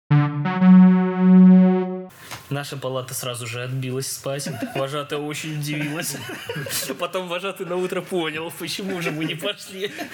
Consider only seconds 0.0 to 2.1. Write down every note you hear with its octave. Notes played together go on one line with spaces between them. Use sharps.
D3
F#3
F#3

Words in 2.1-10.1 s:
Наша палата сразу же отбилась спать. Вожатая очень удивилась. Потом вожатый на утро понял, почему же мы не пошли